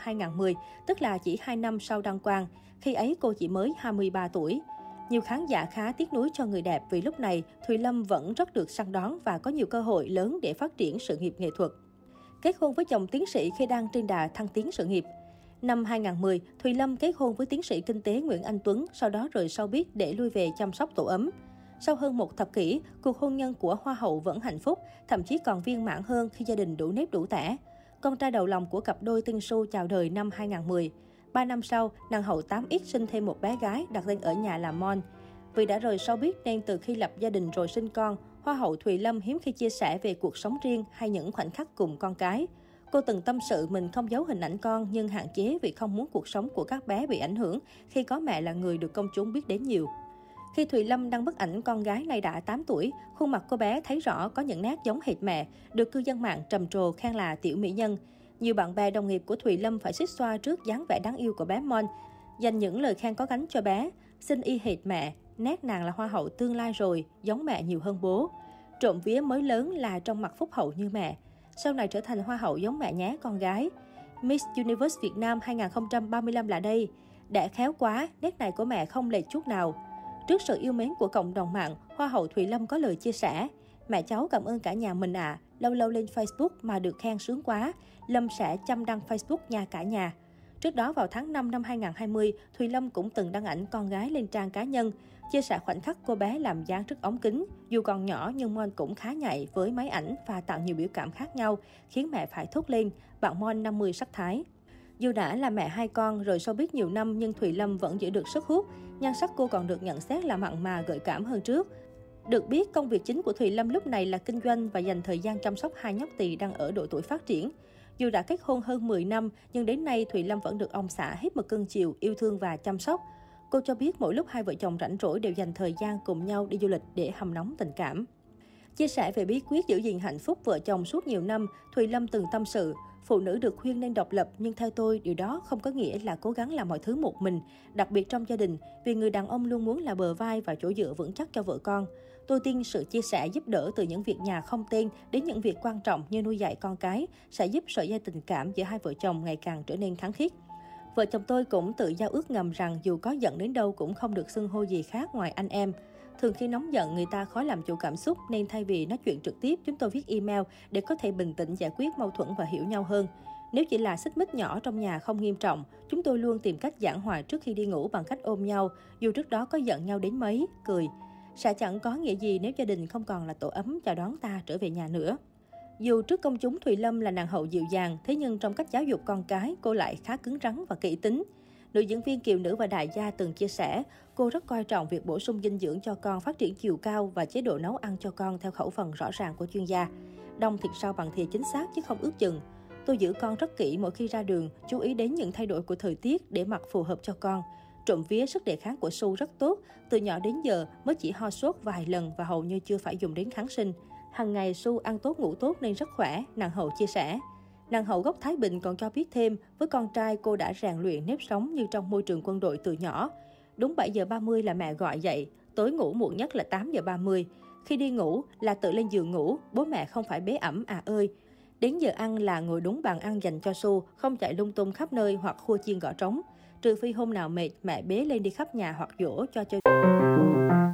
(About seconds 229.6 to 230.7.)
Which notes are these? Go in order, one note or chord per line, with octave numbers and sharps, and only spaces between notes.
C3 C5
F#3
C3
D#3 F#3
C3
F3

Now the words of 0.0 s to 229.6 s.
2010, tức là chỉ 2 năm sau đăng quang. Khi ấy cô chỉ mới 23 tuổi. Nhiều khán giả khá tiếc nuối cho người đẹp vì lúc này Thùy Lâm vẫn rất được săn đón và có nhiều cơ hội lớn để phát triển sự nghiệp nghệ thuật kết hôn với chồng tiến sĩ khi đang trên đà thăng tiến sự nghiệp. Năm 2010, Thùy Lâm kết hôn với tiến sĩ kinh tế Nguyễn Anh Tuấn, sau đó rời sau biết để lui về chăm sóc tổ ấm. Sau hơn một thập kỷ, cuộc hôn nhân của Hoa hậu vẫn hạnh phúc, thậm chí còn viên mãn hơn khi gia đình đủ nếp đủ tẻ. Con trai đầu lòng của cặp đôi Tinh Su chào đời năm 2010. Ba năm sau, nàng hậu 8X sinh thêm một bé gái đặt tên ở nhà là Mon. Vì đã rời sau biết nên từ khi lập gia đình rồi sinh con, Hoa hậu Thùy Lâm hiếm khi chia sẻ về cuộc sống riêng hay những khoảnh khắc cùng con cái. Cô từng tâm sự mình không giấu hình ảnh con nhưng hạn chế vì không muốn cuộc sống của các bé bị ảnh hưởng khi có mẹ là người được công chúng biết đến nhiều. Khi Thùy Lâm đăng bức ảnh con gái nay đã 8 tuổi, khuôn mặt cô bé thấy rõ có những nét giống hệt mẹ, được cư dân mạng trầm trồ khen là tiểu mỹ nhân. Nhiều bạn bè đồng nghiệp của Thùy Lâm phải xích xoa trước dáng vẻ đáng yêu của bé Mon, dành những lời khen có gánh cho bé. Xin y hệt mẹ, nét nàng là hoa hậu tương lai rồi, giống mẹ nhiều hơn bố. Trộm vía mới lớn là trong mặt phúc hậu như mẹ. Sau này trở thành hoa hậu giống mẹ nhé con gái. Miss Universe Việt Nam 2035 là đây. Đã khéo quá, nét này của mẹ không lệch chút nào. Trước sự yêu mến của cộng đồng mạng, Hoa hậu Thùy Lâm có lời chia sẻ. Mẹ cháu cảm ơn cả nhà mình ạ. À. Lâu lâu lên Facebook mà được khen sướng quá. Lâm sẽ chăm đăng Facebook nha cả nhà. Trước đó vào tháng 5 năm 2020, Thùy Lâm cũng từng đăng ảnh con gái lên trang cá nhân, chia sẻ khoảnh khắc cô bé làm dáng trước ống kính. Dù còn nhỏ nhưng Mon cũng khá nhạy với máy ảnh và tạo nhiều biểu cảm khác nhau, khiến mẹ phải thốt lên, bạn Mon 50 sắc thái. Dù đã là mẹ hai con rồi sau biết nhiều năm nhưng Thùy Lâm vẫn giữ được sức hút. Nhan sắc cô còn được nhận xét là mặn mà gợi cảm hơn trước. Được biết, công việc chính của Thùy Lâm lúc này là kinh doanh và dành thời gian chăm sóc hai nhóc tỳ đang ở độ tuổi phát triển. Dù đã kết hôn hơn 10 năm, nhưng đến nay Thùy Lâm vẫn được ông xã hết mực cưng chiều, yêu thương và chăm sóc. Cô cho biết mỗi lúc hai vợ chồng rảnh rỗi đều dành thời gian cùng nhau đi du lịch để hầm nóng tình cảm. Chia sẻ về bí quyết giữ gìn hạnh phúc vợ chồng suốt nhiều năm, Thùy Lâm từng tâm sự, phụ nữ được khuyên nên độc lập nhưng theo tôi điều đó không có nghĩa là cố gắng làm mọi thứ một mình, đặc biệt trong gia đình, vì người đàn ông luôn muốn là bờ vai và chỗ dựa vững chắc cho vợ con. Tôi tin sự chia sẻ giúp đỡ từ những việc nhà không tên đến những việc quan trọng như nuôi dạy con cái sẽ giúp sợi dây tình cảm giữa hai vợ chồng ngày càng trở nên kháng khít. Vợ chồng tôi cũng tự giao ước ngầm rằng dù có giận đến đâu cũng không được xưng hô gì khác ngoài anh em. Thường khi nóng giận, người ta khó làm chủ cảm xúc nên thay vì nói chuyện trực tiếp, chúng tôi viết email để có thể bình tĩnh giải quyết mâu thuẫn và hiểu nhau hơn. Nếu chỉ là xích mích nhỏ trong nhà không nghiêm trọng, chúng tôi luôn tìm cách giảng hòa trước khi đi ngủ bằng cách ôm nhau, dù trước đó có giận nhau đến mấy, cười. Sẽ chẳng có nghĩa gì nếu gia đình không còn là tổ ấm chào đón ta trở về nhà nữa. Dù trước công chúng Thùy Lâm là nàng hậu dịu dàng, thế nhưng trong cách giáo dục con cái, cô lại khá cứng rắn và kỹ tính. Nữ diễn viên Kiều Nữ và Đại Gia từng chia sẻ, cô rất coi trọng việc bổ sung dinh dưỡng cho con phát triển chiều cao và chế độ nấu ăn cho con theo khẩu phần rõ ràng của chuyên gia. Đông thịt sau bằng thìa chính xác chứ không ước chừng. Tôi giữ con rất kỹ mỗi khi ra đường, chú ý đến những thay đổi của thời tiết để mặc phù hợp cho con. Trộm vía sức đề kháng của Su rất tốt, từ nhỏ đến giờ mới chỉ ho sốt vài lần và hầu như chưa phải dùng đến kháng sinh. Hằng ngày Su ăn tốt ngủ tốt nên rất khỏe, nàng hậu chia sẻ. Nàng hậu gốc Thái Bình còn cho biết thêm, với con trai cô đã rèn luyện nếp sống như trong môi trường quân đội từ nhỏ. Đúng 7 giờ 30 là mẹ gọi dậy, tối ngủ muộn nhất là 8 giờ 30. Khi đi ngủ là tự lên giường ngủ, bố mẹ không phải bế ẩm à ơi. Đến giờ ăn là ngồi đúng bàn ăn dành cho Su, không chạy lung tung khắp nơi hoặc khua chiên gõ trống. Trừ phi hôm nào mệt, mẹ bế lên đi khắp nhà hoặc dỗ cho chơi